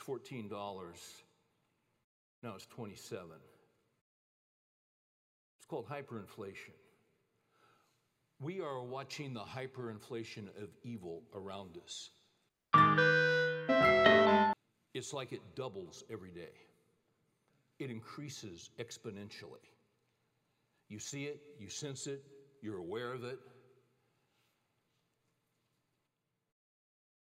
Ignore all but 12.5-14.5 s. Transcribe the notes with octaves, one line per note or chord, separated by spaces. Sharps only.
D#3 G#3 D6 A6
B4 G6
C4 E5
E1 E6 C7
G2 G3 A3 D#5
G#3 A5